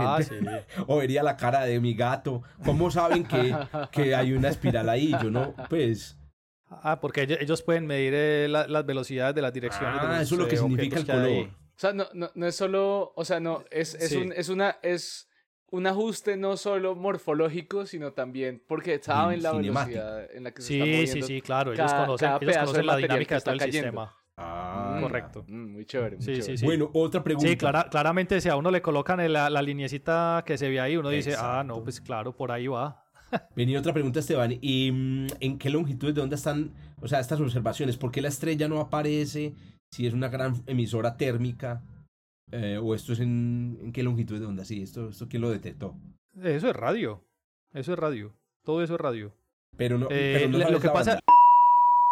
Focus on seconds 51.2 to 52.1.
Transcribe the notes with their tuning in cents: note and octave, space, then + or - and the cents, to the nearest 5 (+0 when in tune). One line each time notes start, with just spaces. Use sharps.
B5 -25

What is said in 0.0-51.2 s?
Ah, sí. o vería la cara de mi gato. ¿Cómo saben que, que hay una espiral ahí? Yo no, pues. Ah, porque ellos, ellos pueden medir eh, la- las velocidades de las direcciones. de Ah, los, eso es lo que eh, significa el que color. O sea, no, no, no es solo, o sea, no, es, es, Sí. un, es una, es un ajuste no solo morfológico, sino también porque saben la velocidad en la que se está Sí, moviendo. sí, sí, claro. Ellos cada- conocen, cada ellos conocen de la dinámica de todo el está cayendo. sistema. Ah, correcto. Mm, muy chévere, muy Sí, chévere. sí, sí. Bueno, otra pregunta. Sí, clara- claramente si a uno le colocan el- la, la linecita que se ve ahí, uno dice, ah, no, pues claro, por ahí va. Venía otra pregunta, Esteban. ¿Y mm, en qué longitudes de onda están, o sea, estas observaciones? ¿Por qué la estrella no aparece si es una gran emisora térmica? Eh, ¿O esto es en, en qué longitud de onda? Sí, esto, esto quién lo detectó. Eso es radio. Eso es radio. Todo eso es radio. Pero no, Eh, pero no le- sabes lo, que la pasa, banda.